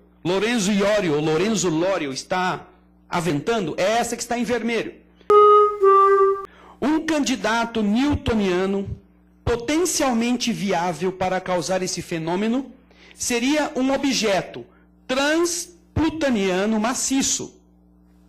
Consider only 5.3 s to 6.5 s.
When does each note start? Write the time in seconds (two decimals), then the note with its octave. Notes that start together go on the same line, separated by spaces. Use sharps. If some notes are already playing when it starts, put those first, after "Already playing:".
Already playing: G#4
5.81 G4